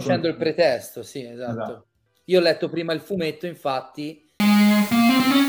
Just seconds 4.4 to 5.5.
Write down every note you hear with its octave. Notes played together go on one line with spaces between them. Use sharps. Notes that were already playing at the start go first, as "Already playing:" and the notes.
Already playing: G#3
A#3
C4
C4
C#4